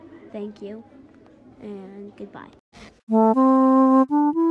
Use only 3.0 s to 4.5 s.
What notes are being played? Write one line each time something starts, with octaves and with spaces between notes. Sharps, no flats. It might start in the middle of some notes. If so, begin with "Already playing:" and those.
A3
C4
D4
E4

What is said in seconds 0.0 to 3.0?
Thank you and goodbye.